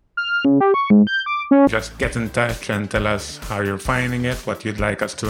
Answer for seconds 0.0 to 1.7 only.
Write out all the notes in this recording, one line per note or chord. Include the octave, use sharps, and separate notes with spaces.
F6
C#3
G4
C#6
G#2
G6
D6
C#4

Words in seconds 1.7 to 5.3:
just get in touch and tell us how you're finding it, what you'd like us to